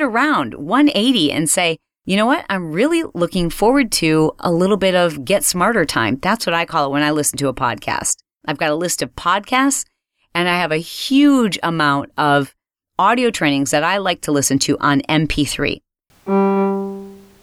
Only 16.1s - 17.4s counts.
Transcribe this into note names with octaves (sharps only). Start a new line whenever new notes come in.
G3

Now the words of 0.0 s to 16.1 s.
around 180 and say, you know what? I'm really looking forward to a little bit of get smarter time. That's what I call it when I listen to a podcast. I've got a list of podcasts and I have a huge amount of audio trainings that I like to listen to on MP3.